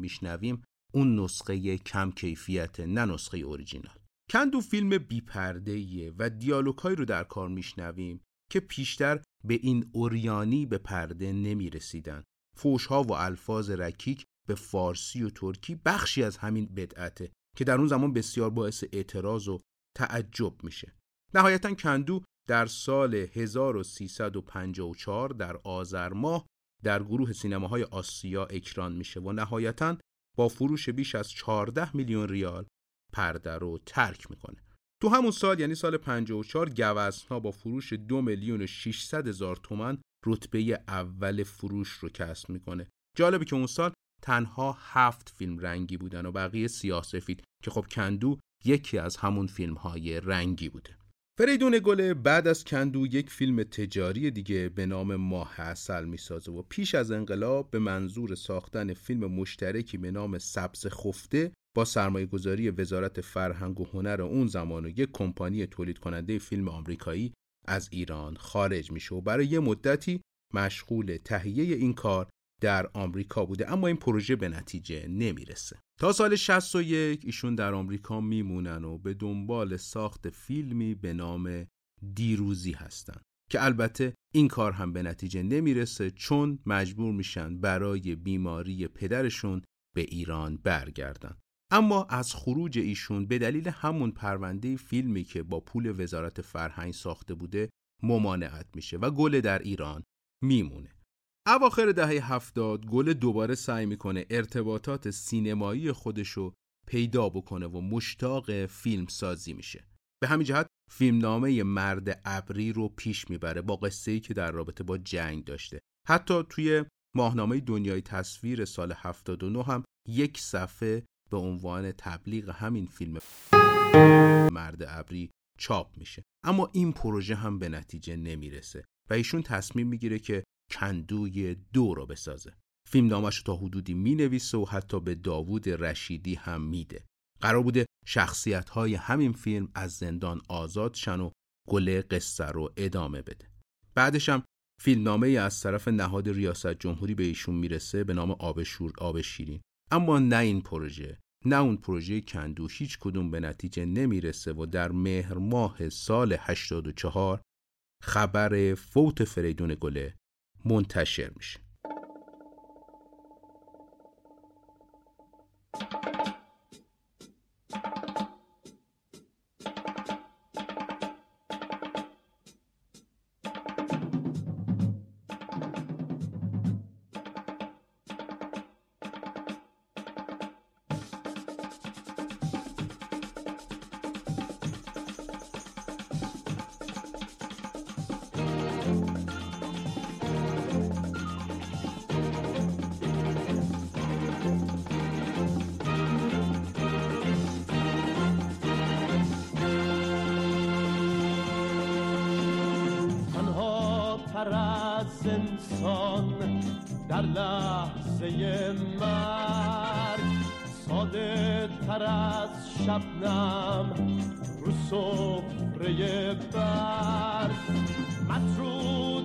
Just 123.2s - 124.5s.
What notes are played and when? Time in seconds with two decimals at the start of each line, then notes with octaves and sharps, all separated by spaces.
123.53 G#4
123.94 D#3